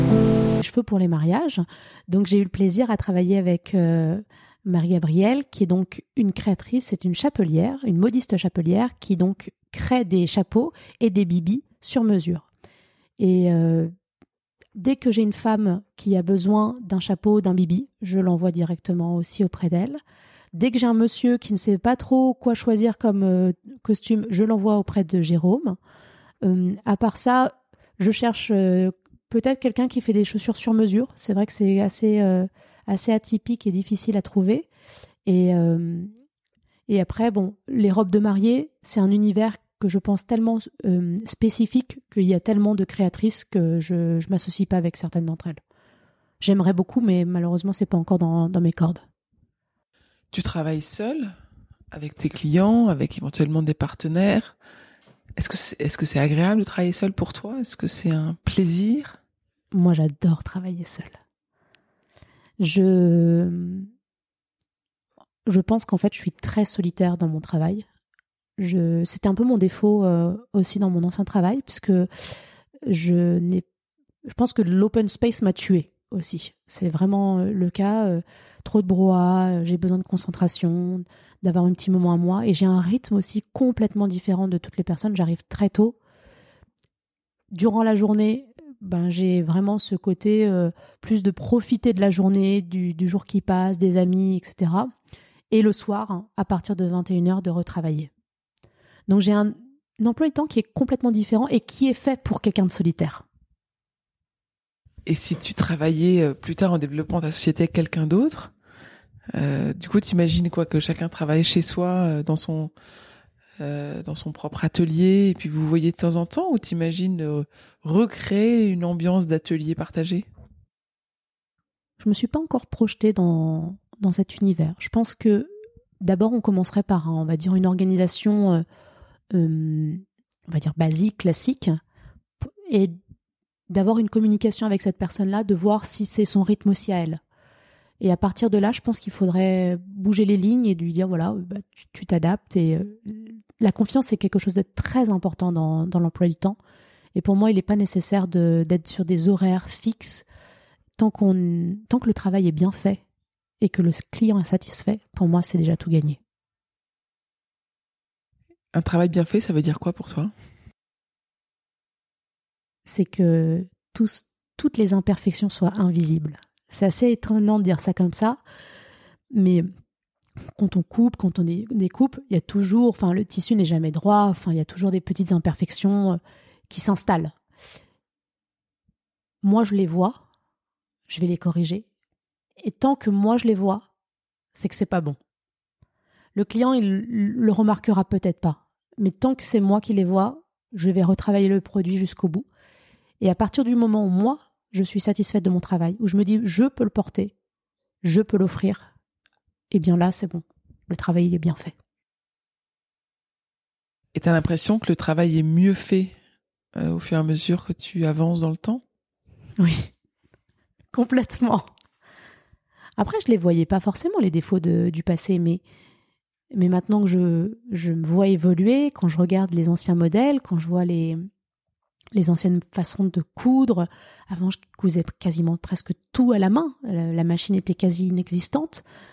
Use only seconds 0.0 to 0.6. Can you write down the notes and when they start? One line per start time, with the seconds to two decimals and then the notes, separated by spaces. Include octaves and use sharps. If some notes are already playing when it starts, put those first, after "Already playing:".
Already playing: C3 E3
0.10 A3